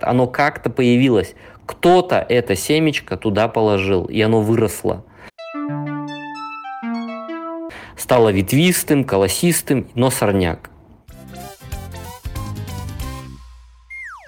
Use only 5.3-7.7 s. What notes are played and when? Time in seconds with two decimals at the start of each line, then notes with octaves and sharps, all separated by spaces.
5.38 E5
5.54 D4
5.68 D3
5.86 D4
6.07 A5
6.34 E6
6.64 G5
6.82 A#3
6.94 C#6
7.08 E5
7.28 E4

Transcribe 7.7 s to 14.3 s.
Стало ветвистым, колосистым, но сорняк.